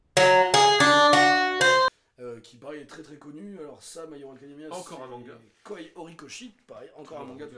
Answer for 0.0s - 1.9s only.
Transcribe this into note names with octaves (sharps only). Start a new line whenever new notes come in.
F#3
G#4
D4
F#4
C5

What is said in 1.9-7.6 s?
euh, qui pareil est très très connu. Alors ça, My Hero Academia, Encore un manga. Koi Horikoshi, pareil, encore un Un manga manga.